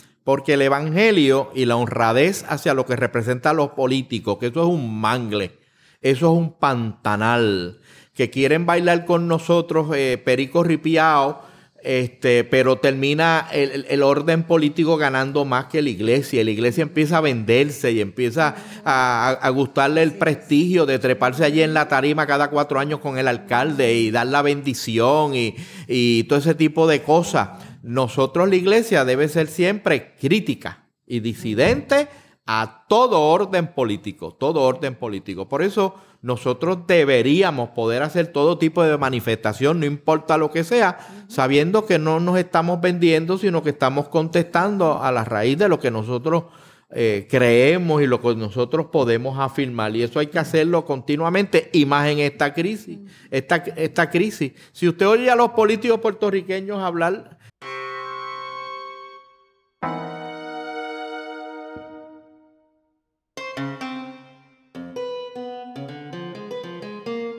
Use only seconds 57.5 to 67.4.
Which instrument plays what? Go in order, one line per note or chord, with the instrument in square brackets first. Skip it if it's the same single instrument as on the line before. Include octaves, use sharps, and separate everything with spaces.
[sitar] C3 [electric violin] C5 C#6
[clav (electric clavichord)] E3 B3 C4 [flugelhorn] D#4 [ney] A#4 [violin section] F#5
[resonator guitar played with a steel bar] C5
C#3
C4
[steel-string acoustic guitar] F2
B4
B3
C#3
D3
F3
G#3
B4
F3
G#3
A#3